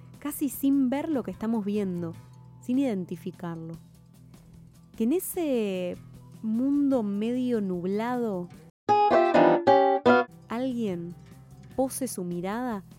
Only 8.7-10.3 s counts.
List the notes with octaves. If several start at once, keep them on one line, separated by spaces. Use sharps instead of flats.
G#4
F4 G4 C5 E5
E3 F3 G3 B3 D4 D#4
C#4 G4
B3 F#4 E5 F5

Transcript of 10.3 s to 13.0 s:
alguien pose su mirada